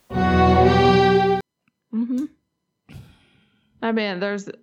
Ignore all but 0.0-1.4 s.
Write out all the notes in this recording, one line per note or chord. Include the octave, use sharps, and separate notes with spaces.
E2 B2 F#3 F#4
G4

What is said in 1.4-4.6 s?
hmm I mean, there's